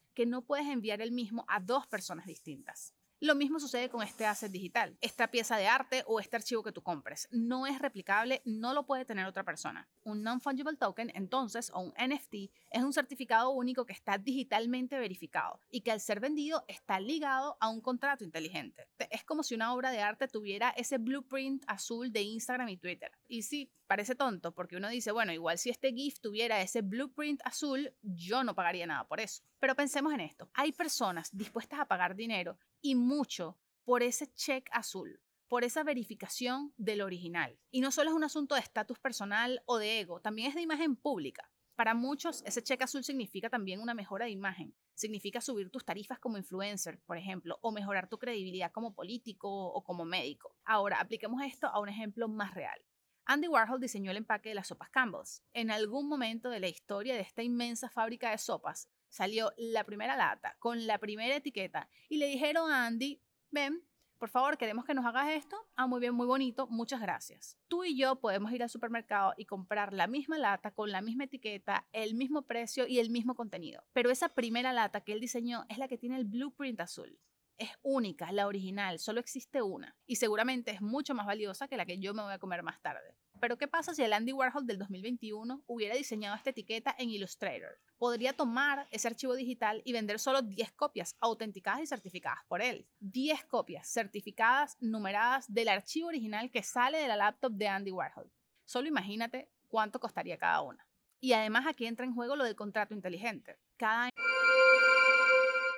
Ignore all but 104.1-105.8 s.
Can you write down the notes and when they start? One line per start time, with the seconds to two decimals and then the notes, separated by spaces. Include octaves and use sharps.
104.23 C5 F6 D7